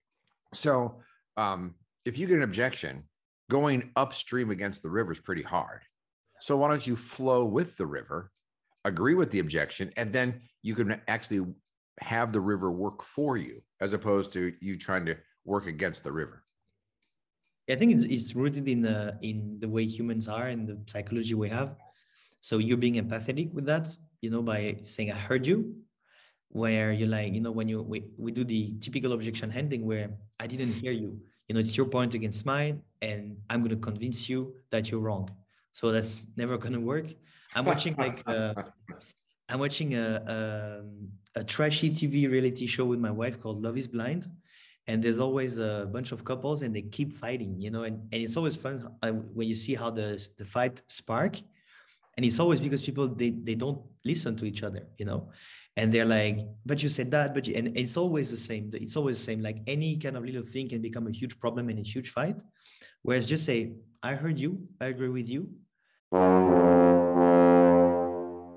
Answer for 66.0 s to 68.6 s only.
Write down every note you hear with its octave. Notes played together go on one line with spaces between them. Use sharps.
F#2
F2
F2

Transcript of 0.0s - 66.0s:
So um, if you get an objection, going upstream against the river is pretty hard. So why don't you flow with the river, agree with the objection, and then you can actually have the river work for you as opposed to you trying to work against the river. I think it's, it's rooted in the in the way humans are and the psychology we have. So you're being empathetic with that, you know, by saying I heard you, where you're like, you know, when you we, we do the typical objection handling where I didn't hear you. You know, it's your point against mine, and I'm going to convince you that you're wrong. So that's never going to work. I'm watching like uh, I'm watching a, a, a trashy TV reality show with my wife called Love Is Blind, and there's always a bunch of couples and they keep fighting, you know, and, and it's always fun uh, when you see how the the fight spark, and it's always because people they they don't listen to each other, you know, and they're like, but you said that, but you, and it's always the same. It's always the same. Like any kind of little thing can become a huge problem and a huge fight, whereas just say, I heard you, I agree with you.